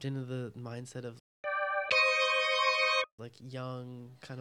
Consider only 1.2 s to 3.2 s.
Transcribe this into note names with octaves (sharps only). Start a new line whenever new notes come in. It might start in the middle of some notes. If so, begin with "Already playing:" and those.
D5 G5
C5 D#5 C#6